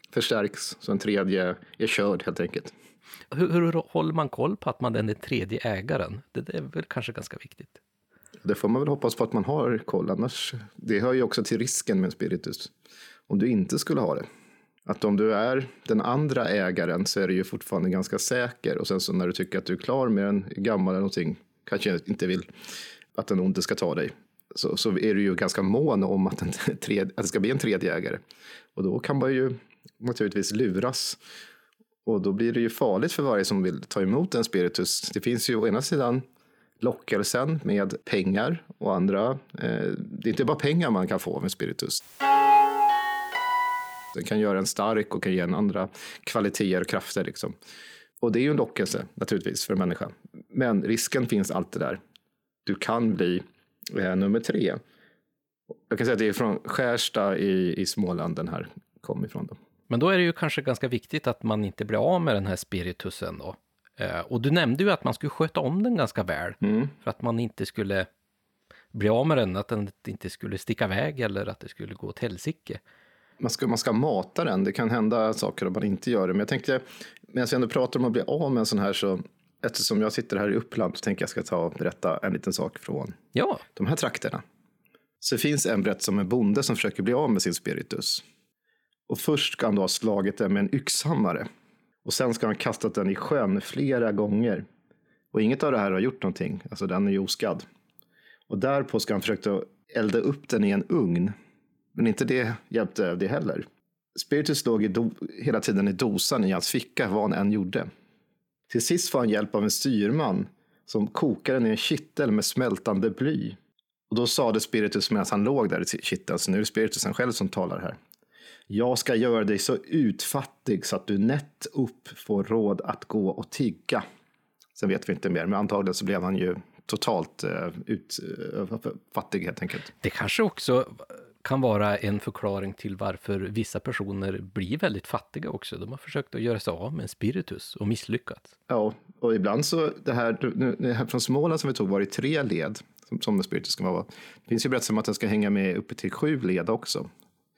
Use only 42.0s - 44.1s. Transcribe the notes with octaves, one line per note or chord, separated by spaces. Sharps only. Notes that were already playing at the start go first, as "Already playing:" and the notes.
C#4 G#4 A4 F#5
F#4
F#5 B5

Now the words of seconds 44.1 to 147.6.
Den kan göra en stark och kan ge en andra kvaliteter och krafter. Liksom. Och det är ju en lockelse naturligtvis för en människa. Men risken finns alltid där. Du kan bli eh, nummer tre. Jag kan säga att det är från Skärsta i, i Småland den här kom ifrån. Då. Men då är det ju kanske ganska viktigt att man inte blir av med den här spiritusen då. Eh, och du nämnde ju att man skulle sköta om den ganska väl. Mm. För att man inte skulle bli av med den, att den inte skulle sticka iväg eller att det skulle gå åt helsike. Man ska, man ska mata den, det kan hända saker om man inte gör det. Men jag tänkte, medan vi ändå pratar om att bli av med en sån här så, eftersom jag sitter här i Uppland så tänker jag ska ta och berätta en liten sak från Ja, de här trakterna. Så det finns en berättelse om en bonde som försöker bli av med sin spiritus. Och först ska han då ha slagit den med en yxhammare. Och sen ska han ha kastat den i sjön flera gånger. Och inget av det här har gjort någonting, alltså den är ju oskadd. Och därpå ska han försöka elda upp den i en ugn. Men inte det hjälpte det heller. Spiritus låg i hela tiden i dosan i hans ficka, vad han än gjorde. Till sist får han hjälp av en styrman som kokar den i en kittel med smältande bly. Och då sade Spiritus medan han låg där i kitteln, så nu är det Spiritusen själv som talar här. Jag ska göra dig så utfattig så att du nätt upp får råd att gå och tigga. Sen vet vi inte mer, men antagligen så blev han ju totalt uh, ut, uh, fattig helt enkelt. det kanske också kan vara en förklaring till varför vissa personer blir väldigt fattiga också. De har försökt att göra sig av med en spiritus och misslyckats. Ja, och ibland så, det här, det här från Småland som vi tog var i tre led, som, som en spiritus ska vara. Det finns ju berättelser om att den ska hänga med uppe till sju led också.